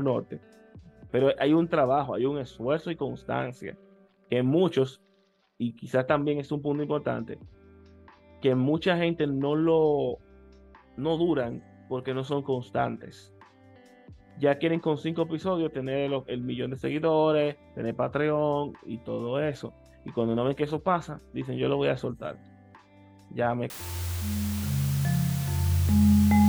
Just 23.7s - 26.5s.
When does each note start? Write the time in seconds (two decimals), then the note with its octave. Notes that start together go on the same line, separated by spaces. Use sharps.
23.80 F2
24.21 G#3
24.63 C#3
25.05 F3
25.47 F2
25.89 G#3
26.31 G#3